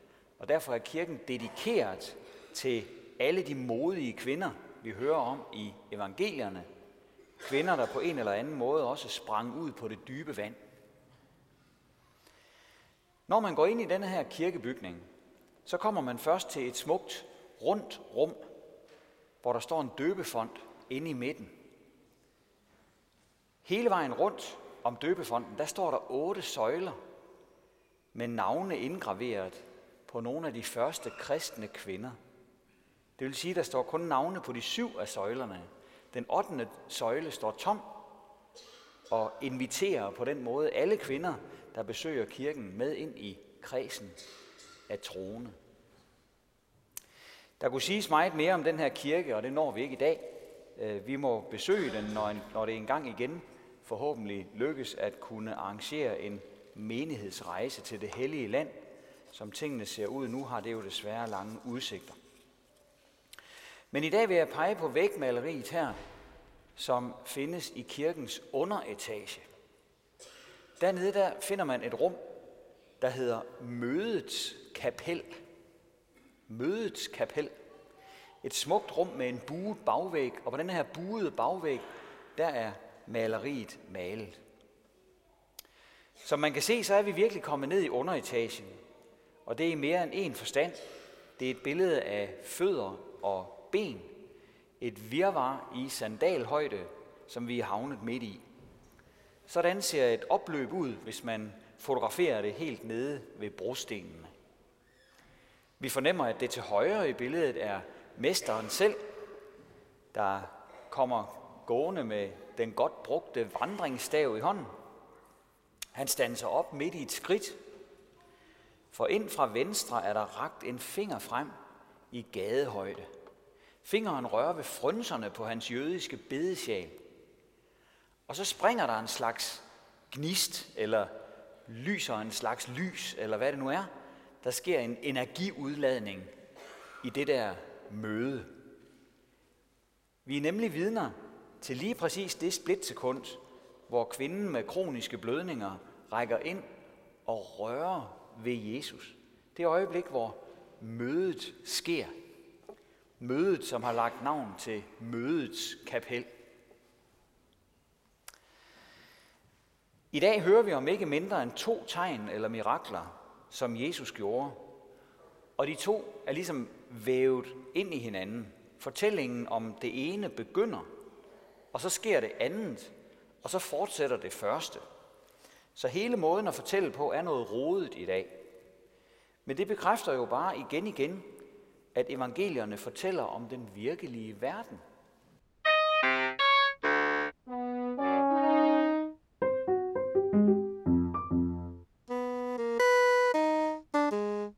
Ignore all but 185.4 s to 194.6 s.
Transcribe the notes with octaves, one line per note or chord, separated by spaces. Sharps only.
D#5
C3
C#5
D2
B3
F#2 C#4 D5
D#4
C5
F#4
C5
G4
G#3
G4
F2
D6
F2
B3
A#3
B4
D#4
D4
G#3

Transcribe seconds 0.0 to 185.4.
og derfor er kirken dedikeret til alle de modige kvinder, vi hører om i evangelierne. Kvinder, der på en eller anden måde også sprang ud på det dybe vand. Når man går ind i denne her kirkebygning, så kommer man først til et smukt, rundt rum, hvor der står en døbefond inde i midten. Hele vejen rundt om døbefonden, der står der otte søjler med navne indgraveret på nogle af de første kristne kvinder. Det vil sige, at der står kun navne på de syv af søjlerne. Den ottende søjle står tom og inviterer på den måde alle kvinder, der besøger kirken, med ind i kredsen af troende. Der kunne siges meget mere om den her kirke, og det når vi ikke i dag. Øh, vi må besøge den, når, når det engang igen forhåbentlig lykkes at kunne arrangere en menighedsrejse til det hellige land. Som tingene ser ud nu, har det jo desværre lange udsigter. Men i dag vil jeg pege på vægmaleriet her, som findes i kirkens underetage. Dernede der finder man et rum, der hedder Mødets Kapel. Mødets Kapel. Et smukt rum med en buet bagvæg, og på den her buede bagvæg, der er maleriet malet. Som man kan se, så er vi virkelig kommet ned i underetagen, og det er i mere end en forstand. Det er et billede af fødder og ben, et virvar i sandalhøjde, som vi er havnet midt i. Sådan ser et opløb ud, hvis man fotograferer det helt nede ved brostenene. Vi fornemmer, at det til højre i billedet er mesteren selv, der kommer gående med den godt brugte vandringsstav i hånden. Han standser op midt i et skridt, for ind fra venstre er der ragt en finger frem i gadehøjde. Fingeren rører ved frønserne på hans jødiske bedesjal. Og så springer der en slags gnist, eller lyser en slags lys, eller hvad det nu er. Der sker en energiudladning i det der møde. Vi er nemlig vidner til lige præcis det splitsekund, hvor kvinden med kroniske blødninger rækker ind og rører ved Jesus. Det øjeblik, hvor mødet sker. Mødet, som har lagt navn til mødets kapel. I dag hører vi om ikke mindre end to tegn eller mirakler, som Jesus gjorde. Og de to er ligesom vævet ind i hinanden. Fortællingen om det ene begynder, og så sker det andet, og så fortsætter det første. Så hele måden at fortælle på er noget rodet i dag. Men det bekræfter jo bare igen igen, at evangelierne fortæller om den virkelige verden.